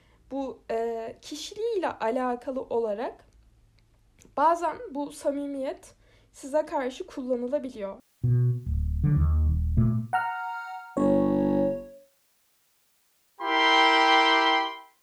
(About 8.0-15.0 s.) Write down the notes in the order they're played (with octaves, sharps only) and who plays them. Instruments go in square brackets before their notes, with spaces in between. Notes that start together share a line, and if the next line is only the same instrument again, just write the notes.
[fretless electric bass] B2
D1
D3 F#3
D#2
D#1
A#2 A3
[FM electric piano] F#5 A#5 F6
[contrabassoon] G1 [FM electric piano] C#5
[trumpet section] E4 G4 A#4 G5 B5 C6